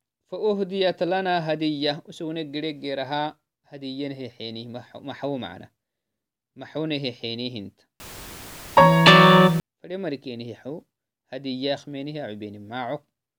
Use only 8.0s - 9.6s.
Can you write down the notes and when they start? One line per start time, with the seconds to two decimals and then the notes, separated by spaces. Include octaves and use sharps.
8.77 E3 C#5 A#5
9.07 F#3 D5